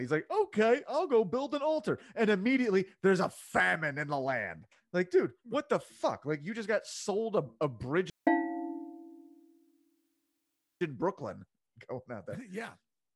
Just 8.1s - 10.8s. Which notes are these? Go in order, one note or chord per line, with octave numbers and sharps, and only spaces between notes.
C#4 D4 E4 C#5 F5 A5